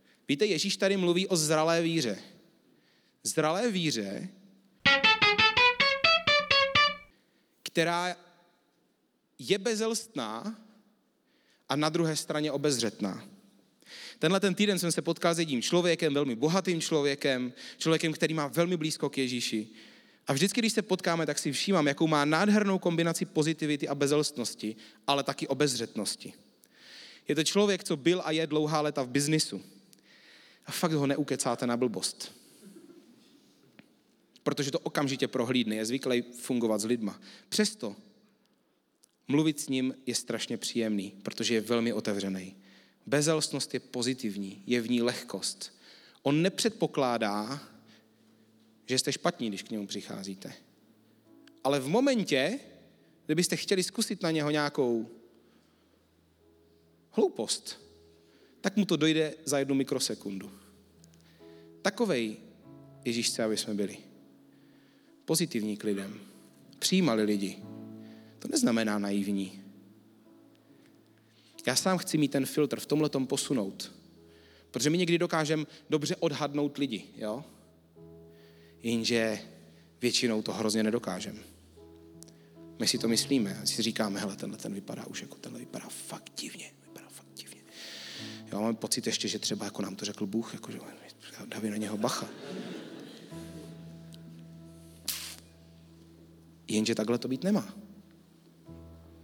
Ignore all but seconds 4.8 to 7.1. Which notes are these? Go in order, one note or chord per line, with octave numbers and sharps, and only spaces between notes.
C#4
A4
G#4
A4
B4
C#5
E5
D5
C#5
D5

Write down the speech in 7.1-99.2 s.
která je bezelstná a na druhé straně obezřetná. Tenhle ten týden jsem se potkal s jedním člověkem, velmi bohatým člověkem, člověkem, který má velmi blízko k Ježíši. A vždycky, když se potkáme, tak si všímám, jakou má nádhernou kombinaci pozitivity a bezelstnosti, ale taky obezřetnosti. Je to člověk, co byl a je dlouhá léta v biznisu. A fakt ho neukecáte na blbost. Protože to okamžitě prohlídne, je zvyklý fungovat s lidma. Přesto mluvit s ním je strašně příjemný, protože je velmi otevřený. Bezelstnost je pozitivní, je v ní lehkost. On nepředpokládá, že jste špatní, když k němu přicházíte. Ale v momentě, kdybyste chtěli zkusit na něho nějakou hloupost, tak mu to dojde za jednu mikrosekundu. Takovej Ježíš chce, aby jsme byli. Pozitivní k lidem. Přijímali lidi. To neznamená naivní. Já sám chci mít ten filtr, v tomhle tom posunout. Protože my někdy dokážeme dobře odhadnout lidi, jo? Jenže většinou to hrozně nedokážeme. My si to myslíme si říkáme, hele, tenhle ten vypadá už jako tenhle vypadá fakt divně. Vypadá fakt divně. Já mám pocit ještě, že třeba jako nám to řekl Bůh, jako, že dávaj na něho bacha. Jenže takhle to být nemá.